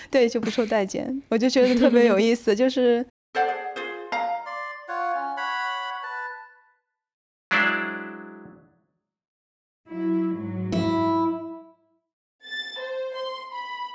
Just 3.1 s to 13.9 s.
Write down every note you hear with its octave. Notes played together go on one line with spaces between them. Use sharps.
A4 C5 D5 F#5
G#4
F4 G#4 C5
F5 A#5
D5 C6
F4 C#5 F#5
C#4
C#5 F#5 B5
B4 A5
F#3 G#3 D4 E4 C5 D5
F#3 E4
G#2 F#3
E4
A6
C5
C6
B5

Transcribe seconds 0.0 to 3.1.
对，就不受待见。我就觉得特别有意思， 就是